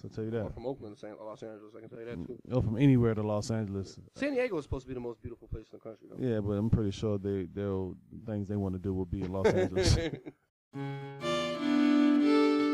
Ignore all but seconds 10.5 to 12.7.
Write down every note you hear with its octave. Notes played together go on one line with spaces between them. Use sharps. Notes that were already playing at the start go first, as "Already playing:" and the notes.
C#3
E2 F4 D5
B3 D4 E4
D4 G4 A4